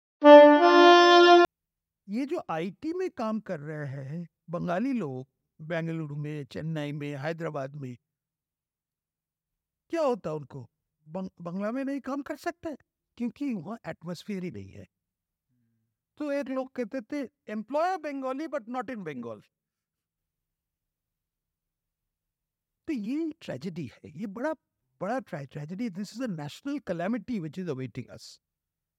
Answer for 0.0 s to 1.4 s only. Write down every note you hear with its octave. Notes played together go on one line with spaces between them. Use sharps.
D4
F4